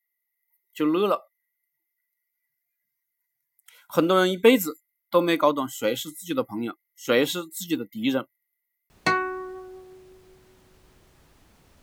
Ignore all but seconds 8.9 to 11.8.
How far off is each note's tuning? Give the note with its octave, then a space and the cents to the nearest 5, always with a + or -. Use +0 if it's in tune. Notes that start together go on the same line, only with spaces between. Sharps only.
F#4 +10